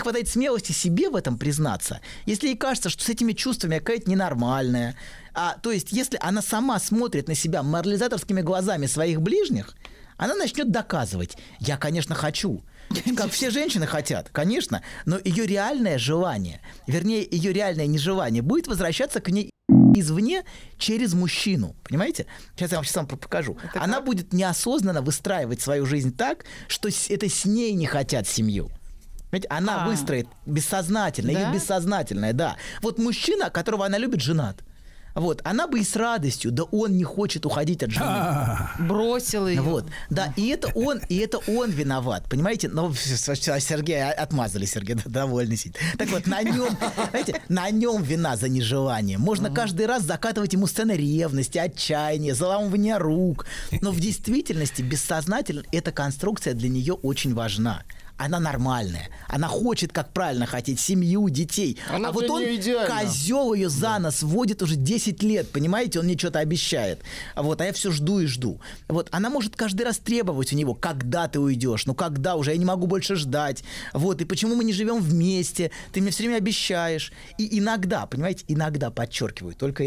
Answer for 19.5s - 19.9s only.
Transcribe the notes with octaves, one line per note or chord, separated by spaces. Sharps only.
C3 F#3 A3 C4 D#4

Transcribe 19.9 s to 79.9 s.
извне через мужчину. Понимаете? Сейчас я вам сейчас вам покажу. Она будет неосознанно выстраивать свою жизнь так, что это с ней не хотят семью. Понимаете, она А. выстроит бессознательно, Да? ее бессознательное, да. Вот мужчина, которого она любит, женат. Вот, она бы и с радостью, да он не хочет уходить от жены. Бросил ее. Вот, да, и это он, и это он виноват, понимаете? Но Сергей отмазали, Сергей да, довольный сидит. Так вот, на нем, знаете, на нем вина за нежелание. Можно каждый раз закатывать ему сцены ревности, отчаяния, заламывания рук. Но в действительности бессознательно эта конструкция для нее очень важна. Она нормальная. Она хочет, как правильно хотеть, семью, детей. Она а вот он, козел ее за нос водит уже 10 лет, понимаете? Он мне что-то обещает. Вот, а я все жду и жду. Вот, она может каждый раз требовать у него, когда ты уйдешь, ну когда уже, я не могу больше ждать. Вот, и почему мы не живем вместе? Ты мне все время обещаешь. И иногда, понимаете, иногда, подчеркиваю, только